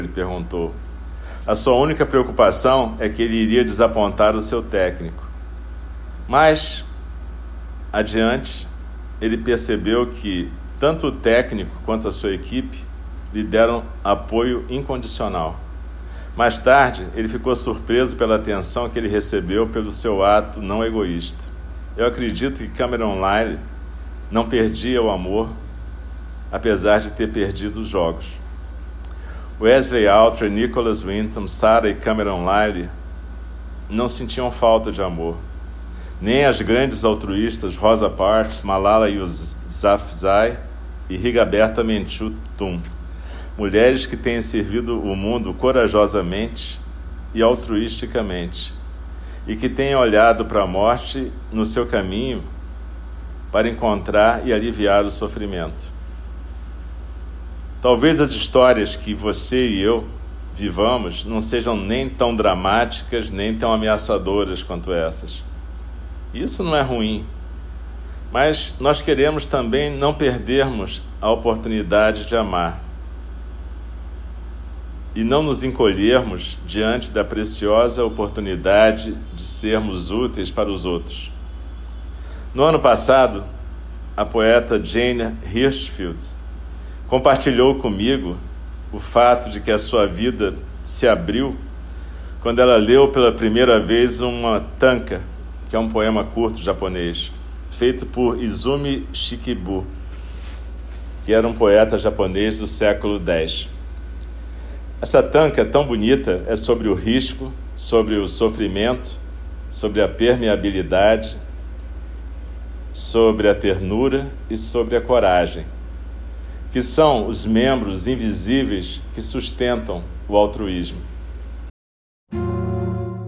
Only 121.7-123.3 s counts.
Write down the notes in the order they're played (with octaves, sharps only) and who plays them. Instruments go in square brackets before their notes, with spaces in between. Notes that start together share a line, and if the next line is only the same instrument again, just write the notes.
[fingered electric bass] E2 A3 [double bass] A2 F#3 [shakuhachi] F4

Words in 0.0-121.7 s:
Ele perguntou. A sua única preocupação é que ele iria desapontar o seu técnico. Mas, adiante, ele percebeu que tanto o técnico quanto a sua equipe lhe deram apoio incondicional. Mais tarde, ele ficou surpreso pela atenção que ele recebeu pelo seu ato não egoísta. Eu acredito que Cameron Lyle não perdia o amor, apesar de ter perdido os jogos. Wesley Alter, Nicholas Winton, Sarah e Cameron Lyle não sentiam falta de amor. Nem as grandes altruístas Rosa Parks, Malala Yousafzai e Rigoberta Menchú Tum. Mulheres que têm servido o mundo corajosamente e altruisticamente e que têm olhado para a morte no seu caminho para encontrar e aliviar o sofrimento. Talvez as histórias que você e eu vivamos não sejam nem tão dramáticas nem tão ameaçadoras quanto essas. Isso não é ruim, mas nós queremos também não perdermos a oportunidade de amar e não nos encolhermos diante da preciosa oportunidade de sermos úteis para os outros. No ano passado, a poeta Jane Hirschfield compartilhou comigo o fato de que a sua vida se abriu quando ela leu pela primeira vez uma tanka, que é um poema curto japonês, feito por Izumi Shikibu, que era um poeta japonês do século X. Essa tanka é tão bonita é sobre o risco, sobre o sofrimento, sobre a permeabilidade, sobre a ternura e sobre a coragem que são os membros invisíveis que sustentam o altruísmo.